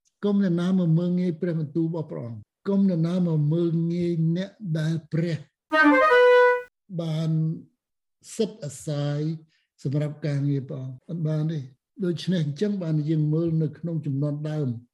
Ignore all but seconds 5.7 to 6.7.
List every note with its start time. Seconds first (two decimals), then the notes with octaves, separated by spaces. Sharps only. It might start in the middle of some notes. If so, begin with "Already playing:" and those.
5.73 D#4
5.82 D4
5.91 C5
6.01 D#5
6.10 B4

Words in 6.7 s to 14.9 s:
បានសិទ្ធអាស្រ័យសម្រាប់ការងារព្រះអង្គអត់បានទេដូច្នេះអញ្ចឹងបានយើងមើលនៅក្នុងចំនួនដើម